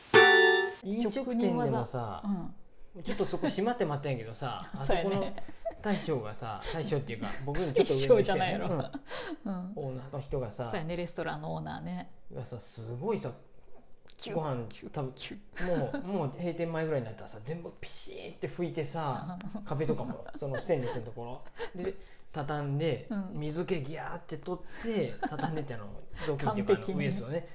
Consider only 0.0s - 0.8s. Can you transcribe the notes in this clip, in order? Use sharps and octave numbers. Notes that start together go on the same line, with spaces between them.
F#4 G4 A4 A#5 A6